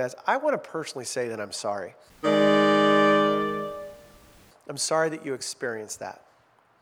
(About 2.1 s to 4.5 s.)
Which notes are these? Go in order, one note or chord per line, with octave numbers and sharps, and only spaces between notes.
D#3 G#3 D5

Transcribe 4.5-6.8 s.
I'm sorry that you experienced that.